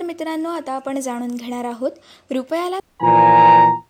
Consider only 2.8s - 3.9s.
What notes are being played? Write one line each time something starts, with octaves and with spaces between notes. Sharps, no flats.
A#2 E3 F3 G#5 A#5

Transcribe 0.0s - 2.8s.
मित्रांनो आता आपण जाणून घेणार आहोत रुपयाला